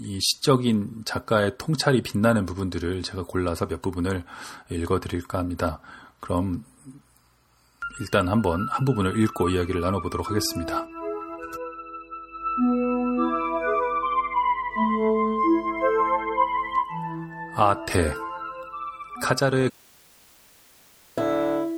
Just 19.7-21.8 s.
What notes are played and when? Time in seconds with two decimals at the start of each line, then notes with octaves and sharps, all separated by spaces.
21.18 D3 E4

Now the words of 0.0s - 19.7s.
이 시적인 작가의 통찰이 빛나는 부분들을 제가 골라서 몇 부분을 읽어드릴까 합니다. 그럼 일단 한번 한 부분을 읽고 이야기를 나눠보도록 하겠습니다. 아테 카자르의